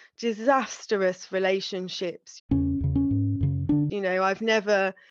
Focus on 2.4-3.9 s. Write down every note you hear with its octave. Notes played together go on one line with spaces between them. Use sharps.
E2 C#3 C#4
E2 C#3
C#4
G#2
F#2 C#3
D3 D4